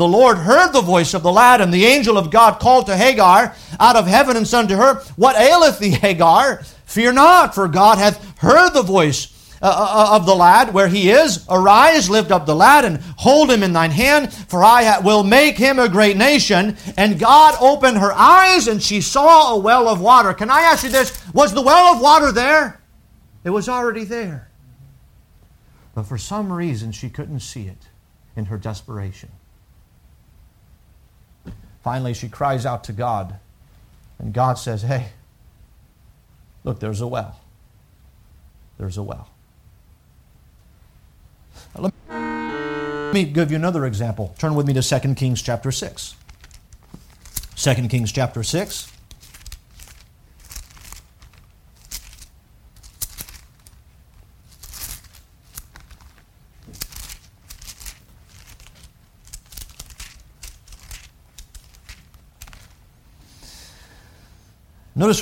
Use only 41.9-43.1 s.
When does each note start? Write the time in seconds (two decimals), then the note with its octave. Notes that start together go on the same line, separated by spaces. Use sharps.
42.09 A#2 D#4
42.48 D3